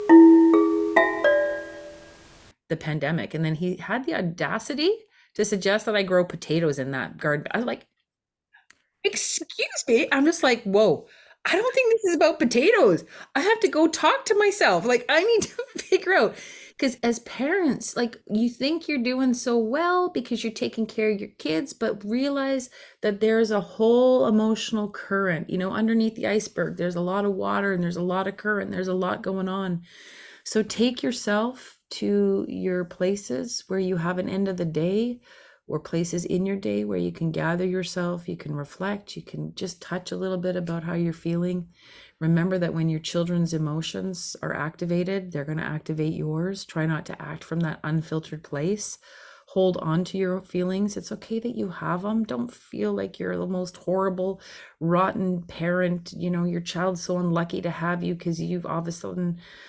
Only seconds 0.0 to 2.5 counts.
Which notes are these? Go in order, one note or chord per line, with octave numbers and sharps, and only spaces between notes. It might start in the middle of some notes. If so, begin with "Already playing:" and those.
Already playing: G#4
E4
G#4
F#4 E5 G#5
D5